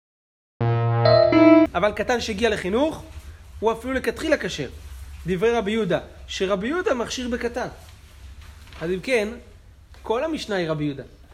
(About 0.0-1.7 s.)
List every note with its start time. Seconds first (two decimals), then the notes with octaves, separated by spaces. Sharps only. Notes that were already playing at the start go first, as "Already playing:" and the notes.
0.61 A#2
1.05 D#5 E5
1.32 D#4 E4